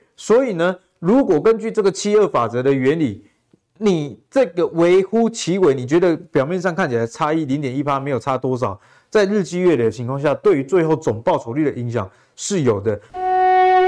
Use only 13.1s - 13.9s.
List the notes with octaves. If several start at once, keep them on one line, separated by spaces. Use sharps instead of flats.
F#4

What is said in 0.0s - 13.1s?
所以呢，如果根据这个七二法则的原理，你这个微乎其微，你觉得表面上看起来差异零点一八没有差多少，在日积月累的情况下，对于最后总报酬率的影响是有的。